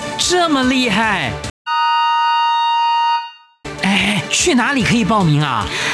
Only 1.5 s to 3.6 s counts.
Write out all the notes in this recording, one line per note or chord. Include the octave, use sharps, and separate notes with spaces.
A#5 D#6 F#6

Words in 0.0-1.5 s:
这么厉害！